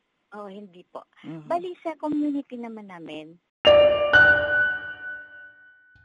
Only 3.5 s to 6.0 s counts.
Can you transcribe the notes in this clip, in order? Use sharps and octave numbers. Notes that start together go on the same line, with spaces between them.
D5 F7
F#6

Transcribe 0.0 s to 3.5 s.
Oh, hindi po. Mm-hmm. Bali sa community naman namin,